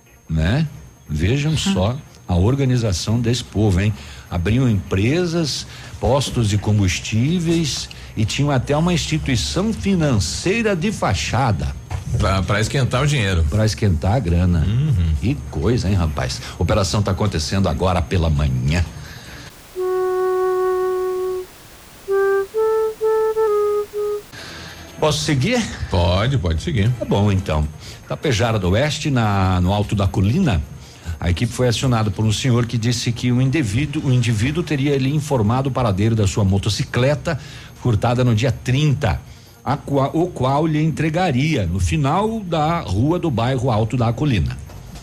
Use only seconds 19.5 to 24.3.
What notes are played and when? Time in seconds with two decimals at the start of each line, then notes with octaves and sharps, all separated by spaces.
19.76 F#4
22.08 G4
22.54 A4
23.01 A4
23.35 A4
23.47 G#4
23.94 G#4